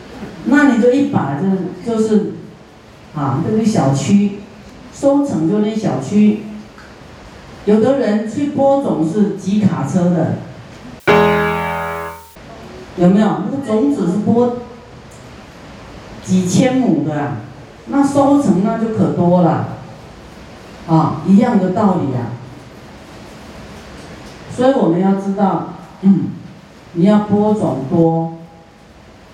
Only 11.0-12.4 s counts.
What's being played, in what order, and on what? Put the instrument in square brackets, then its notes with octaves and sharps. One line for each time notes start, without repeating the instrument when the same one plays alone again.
[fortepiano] E2 G#3 G#4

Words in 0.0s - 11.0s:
那你就一把就就是，啊，这个小区。收成就那小区，有的人去播种是几卡车的，